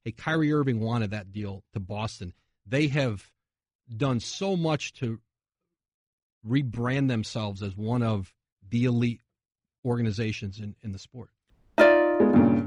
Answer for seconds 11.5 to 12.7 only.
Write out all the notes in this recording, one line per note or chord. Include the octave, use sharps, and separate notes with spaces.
D#4 F4 D5 E5
G#3 B3
G2 A#2 C#3